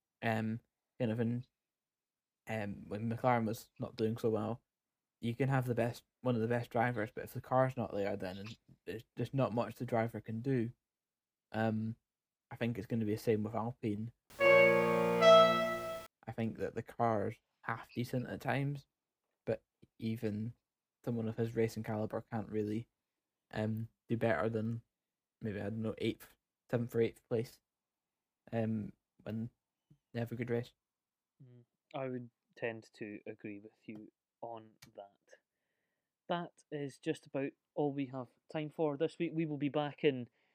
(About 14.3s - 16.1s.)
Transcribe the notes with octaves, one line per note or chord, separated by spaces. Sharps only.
A#2 F3 C#5
E5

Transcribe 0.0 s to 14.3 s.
um, kind of in, um, when McLaren was not doing so well, you can have the best one of the best drivers, but if the car's not there, then there's just not much the driver can do. Um, I think it's going to be the same with Alpine.